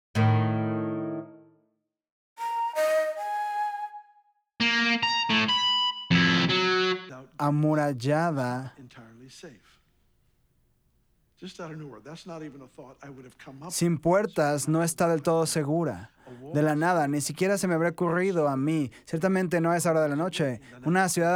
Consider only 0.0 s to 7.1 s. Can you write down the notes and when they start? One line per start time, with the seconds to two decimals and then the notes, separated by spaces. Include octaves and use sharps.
0.15 A2 D#3
2.39 A#5
2.75 D#5
3.18 G#5
4.61 A#3
5.03 A#5
5.30 A2
5.49 B5
6.11 F2 E4
6.50 F#3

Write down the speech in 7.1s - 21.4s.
amurallada sin puertas no está del todo segura. De la nada, ni siquiera se me habría ocurrido a mí. Ciertamente no a esa hora de la noche. Una ciudad